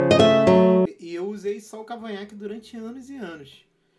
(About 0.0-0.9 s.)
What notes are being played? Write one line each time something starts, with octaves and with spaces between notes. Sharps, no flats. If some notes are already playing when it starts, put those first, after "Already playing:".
Already playing: C#3 F3
D#5
A3 E5
F#3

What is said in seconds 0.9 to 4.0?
E- eu usei só o cavanhaque durante anos e anos.